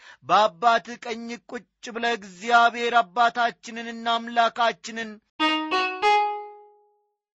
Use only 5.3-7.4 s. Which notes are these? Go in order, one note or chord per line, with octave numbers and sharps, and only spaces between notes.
D#4
F#4
G#4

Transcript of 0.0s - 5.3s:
በአባት ቀኝ ቁጭ ብለ እግዚአብሔር አባታችንንና አምላካችንን